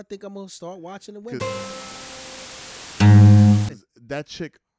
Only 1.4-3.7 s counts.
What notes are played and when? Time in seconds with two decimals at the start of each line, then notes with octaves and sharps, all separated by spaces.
1.41 C4
3.00 G#2